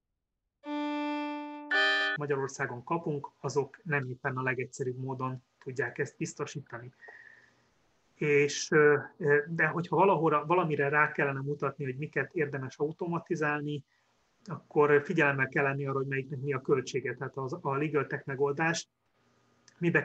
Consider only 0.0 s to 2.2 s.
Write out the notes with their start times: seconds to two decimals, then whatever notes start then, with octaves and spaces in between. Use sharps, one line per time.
0.65 D4
1.71 G4 D#5 F#6 A6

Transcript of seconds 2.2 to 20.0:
Magyarországon kapunk, azok nem éppen a legegyszerűbb módon tudják ezt biztosítani. És, de hogyha valahol, valamire rá kellene mutatni, hogy miket érdemes automatizálni, akkor figyelemmel kell lenni arra, hogy melyiknek mi a költsége. Tehát az, a legal tech megoldás mibe